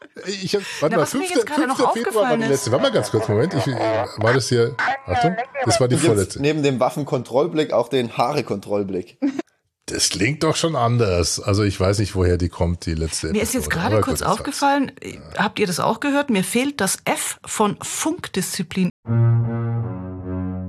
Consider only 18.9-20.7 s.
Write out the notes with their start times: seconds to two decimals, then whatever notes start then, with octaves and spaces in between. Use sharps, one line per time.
19.06 A#2
19.45 A#2
19.83 F#2
20.22 F#2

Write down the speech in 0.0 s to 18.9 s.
Ich hab, warte Na, mal, was mir 5. jetzt gerade noch 5. Februar war aufgefallen die ist- letzte. Warte mal ganz kurz, Moment. Ich, äh, war das hier, Achtung, das war die vorletzte. Neben dem Waffenkontrollblick auch den Haare-Kontrollblick. Das klingt doch schon anders. Also ich weiß nicht, woher die kommt, die letzte. Mir ist jetzt Episode. gerade kurz aufgefallen, habt ihr das auch gehört? Mir fehlt das F von Funkdisziplin.